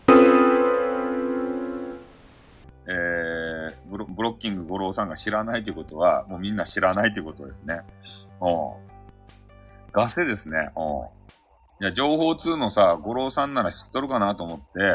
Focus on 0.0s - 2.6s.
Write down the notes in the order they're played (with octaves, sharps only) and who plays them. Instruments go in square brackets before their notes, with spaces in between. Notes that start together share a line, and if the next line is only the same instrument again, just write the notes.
[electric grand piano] C4 C#4 F4 A4 B4 D#6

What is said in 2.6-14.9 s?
えー、ブロブロッキング五郎さんが知らないということは、もうみんな知らないということですね。あガセですね。うんいや、情報通のさ、五郎さんなら知っとるかなと思って